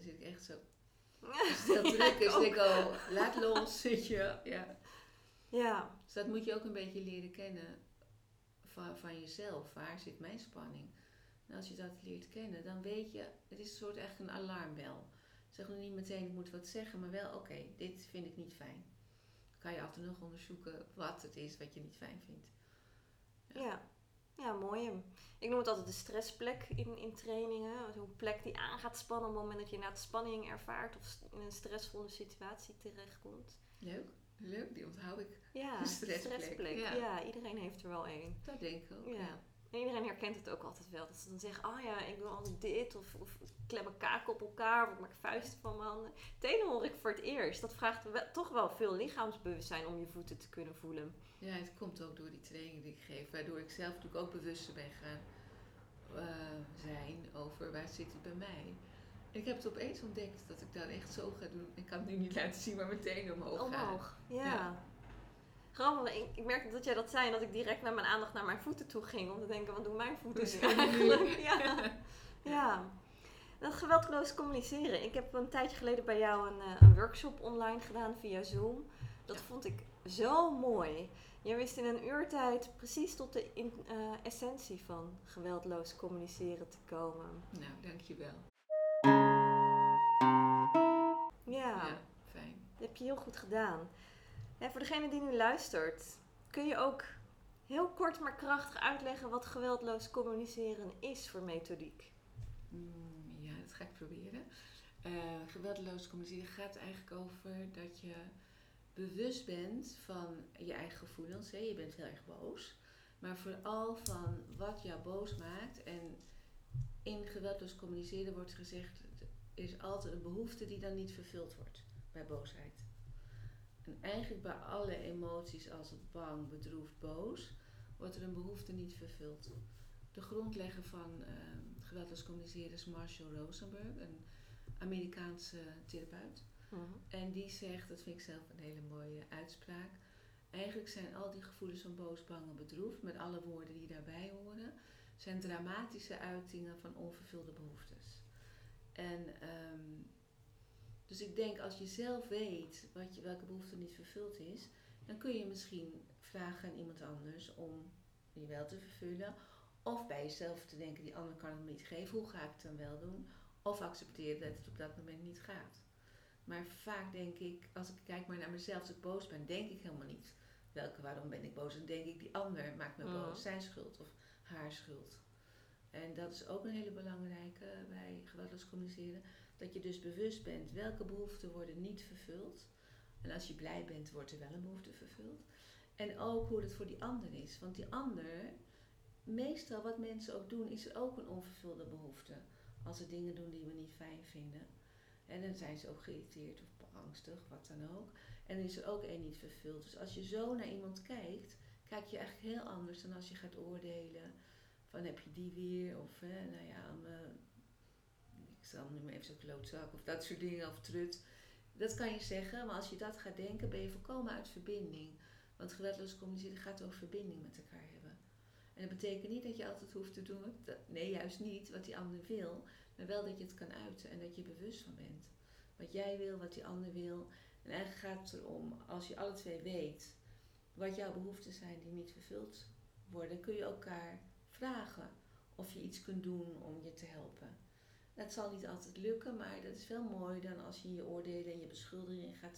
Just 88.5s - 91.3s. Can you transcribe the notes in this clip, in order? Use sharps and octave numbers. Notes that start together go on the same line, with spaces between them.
D#5
C#3 G#3 A#5
C3
E4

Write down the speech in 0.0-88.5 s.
zit ik echt zo... Als het heel druk is, denk ik, oh, laat los, zit je. Ja. Ja, Dus dat moet je ook een beetje leren kennen van, van jezelf. Waar zit mijn spanning? En als je dat leert kennen, dan weet je, het is een soort echt een alarmbel. Zeg nog niet meteen, ik moet wat zeggen, maar wel, oké, dit vind ik niet fijn. Dan kan je af en toe nog onderzoeken wat het is wat je niet fijn vindt. ja. Ja, mooi. Ik noem het altijd de stressplek in, in trainingen. Zo'n plek die aan gaat spannen op het moment dat je inderdaad spanning ervaart of in een stressvolle situatie terechtkomt. Leuk, leuk, die onthoud ik. Ja, Een stressplek, Ja. ja. iedereen heeft er wel één. Dat denk ik ook. Ja. Ja. En iedereen herkent het ook altijd wel. Dat ze dan zeggen, oh ja, ik doe altijd dit. Of, of ik klem mijn kaken op elkaar. Of ik maak vuisten van mijn handen. Tenen hoor ik voor het eerst. Dat vraagt wel- toch wel veel lichaamsbewustzijn om je voeten te kunnen voelen. Ja, het komt ook door die training die ik geef, waardoor ik zelf natuurlijk ook bewuster ben gaan eh, zijn over waar zit het bij mij. Ik heb het opeens ontdekt dat ik dan echt zo ga doen. Ik kan het nu niet laten zien, maar meteen omhoog, gaan. Omhoog. Ja. Ja. Grappig, ik, ik merkte dat jij dat zei en dat ik direct met mijn aandacht naar mijn voeten toe ging. Om te denken, wat doen mijn voeten nu? eigenlijk? Ja. ja. Dat geweldloos communiceren. Ik heb een tijdje geleden bij jou een, eh, een workshop online gedaan via Zoom. Dat Ja. vond ik zo mooi. Je wist in een uurtijd precies tot de in- eh, essentie van geweldloos communiceren te komen. Nou, dankjewel.